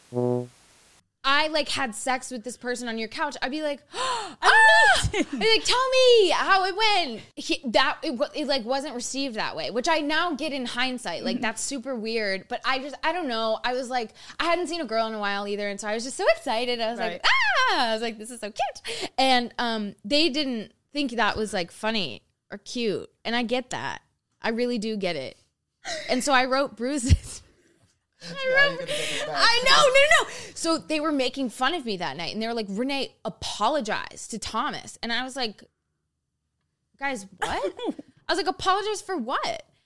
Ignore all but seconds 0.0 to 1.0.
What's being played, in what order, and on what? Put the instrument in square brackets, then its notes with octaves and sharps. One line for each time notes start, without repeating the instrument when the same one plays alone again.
[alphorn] B2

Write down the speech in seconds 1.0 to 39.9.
I like had sex with this person on your couch, I'd be like, ah! I'd be like, tell me how it went. He, that it, it like wasn't received that way, which I now get in hindsight. Like that's super weird. But I just I don't know. I was like, I hadn't seen a girl in a while either, and so I was just so excited. I was Right. like, ah! I was like, this is so cute. And um, they didn't think that was like funny or cute, and I get that. I really do get it. And so I wrote bruises. I I know, no, no. So they were making fun of me that night, and they were like, "Reneé, apologize to Thomas." And I was like, "Guys, what?" I was like, "Apologize for what?"